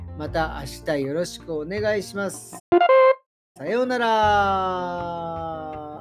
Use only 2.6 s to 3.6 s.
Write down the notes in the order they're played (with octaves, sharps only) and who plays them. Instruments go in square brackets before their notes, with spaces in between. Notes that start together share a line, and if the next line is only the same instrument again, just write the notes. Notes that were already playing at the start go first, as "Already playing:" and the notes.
[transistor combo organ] F4
F5
C5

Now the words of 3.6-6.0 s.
さようなら。